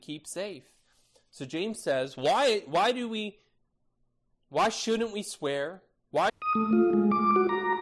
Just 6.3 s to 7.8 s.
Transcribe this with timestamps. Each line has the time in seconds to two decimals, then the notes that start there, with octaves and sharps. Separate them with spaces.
6.42 D#6
6.55 A3
6.73 F4
6.93 G#3
7.11 D6
7.36 F#4
7.49 A#5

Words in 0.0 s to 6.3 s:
keep safe. So James says, why, why do we, why shouldn't we swear? Why